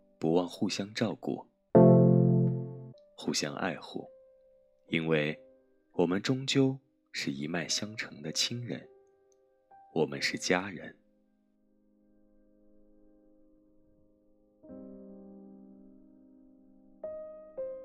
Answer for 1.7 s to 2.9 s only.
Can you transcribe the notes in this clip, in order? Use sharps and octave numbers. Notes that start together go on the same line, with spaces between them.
C3 F3 A3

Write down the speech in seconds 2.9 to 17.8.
互相爱护，因为，我们终究是一脉相承的亲人，我们是家人。